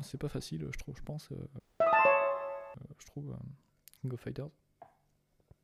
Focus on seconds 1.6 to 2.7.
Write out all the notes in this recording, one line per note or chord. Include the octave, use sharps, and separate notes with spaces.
E5
D#6
A5
C6
C#5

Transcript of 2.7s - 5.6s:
je trouve euh, King of Fighters.